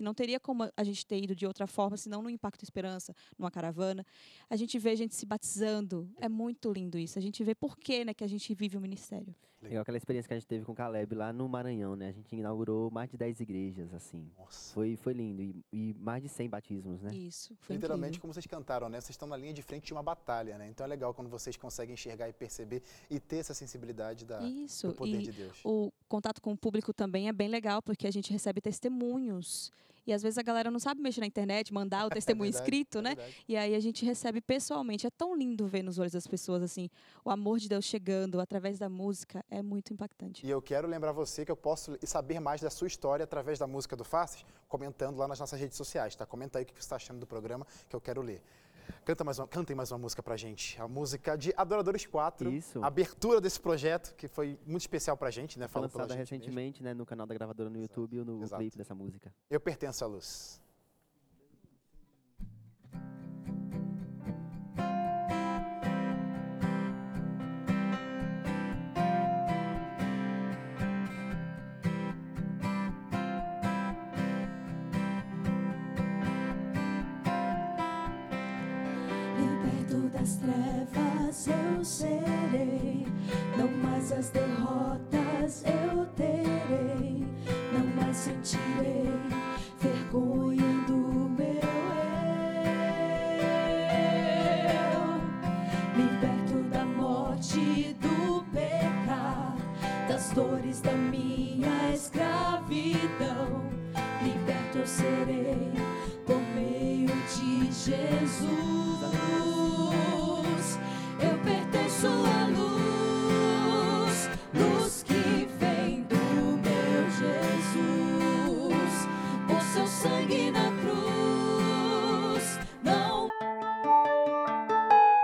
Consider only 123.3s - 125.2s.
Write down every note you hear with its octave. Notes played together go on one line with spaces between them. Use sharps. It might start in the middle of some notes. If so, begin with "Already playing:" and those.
Already playing: A4
A3
A4
D4
D5
D4
A3
A4
B4 G#5